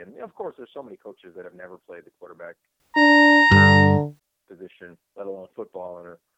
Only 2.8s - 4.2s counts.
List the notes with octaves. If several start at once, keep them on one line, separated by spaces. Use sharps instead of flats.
D4 A#5
G2 D3